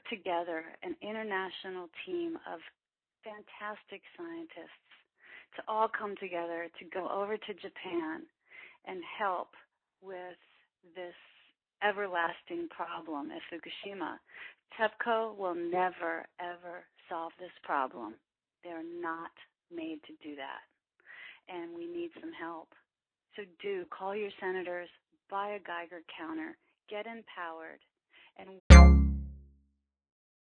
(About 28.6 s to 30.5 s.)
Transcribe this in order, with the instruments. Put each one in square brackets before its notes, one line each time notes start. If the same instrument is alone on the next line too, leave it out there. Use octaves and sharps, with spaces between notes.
[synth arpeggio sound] C#2 F3 D6 C7